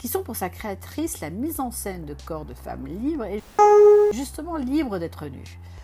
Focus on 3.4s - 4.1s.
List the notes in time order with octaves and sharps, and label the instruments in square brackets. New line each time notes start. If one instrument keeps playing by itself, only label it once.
[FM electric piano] G#4